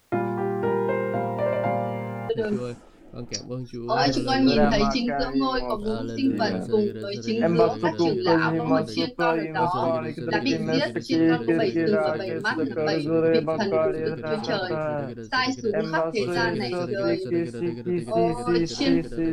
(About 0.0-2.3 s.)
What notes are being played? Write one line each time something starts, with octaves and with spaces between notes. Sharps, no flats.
A#2 G3 F4
G4
A#2 G3 A#4
C5
A#2 G3 F5
D5
C5
D5
A#2 G3 F5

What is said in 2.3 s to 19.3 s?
bi bi con cảm ơn Chúa. Ôi chúng con nhìn thấy chính giữa ngôi của bốn sinh vật cùng với chính giữa các trưởng lão có một chiếc con ở đó đã bị giết trên con có bảy từ và bảy mắt là bảy vị thần của Chúa Trời sai xuống khắp thế gian này trời. Ôi trên